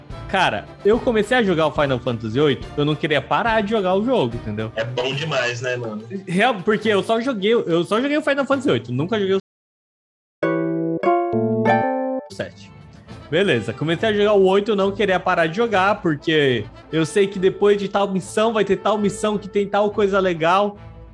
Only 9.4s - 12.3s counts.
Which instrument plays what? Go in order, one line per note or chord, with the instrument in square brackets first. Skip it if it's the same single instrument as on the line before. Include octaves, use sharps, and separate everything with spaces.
[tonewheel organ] E3 [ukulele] G4 B4 C#5
[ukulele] F4 C#5
[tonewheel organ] A#2 A3
[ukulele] A4 D5 G5
[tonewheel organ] C4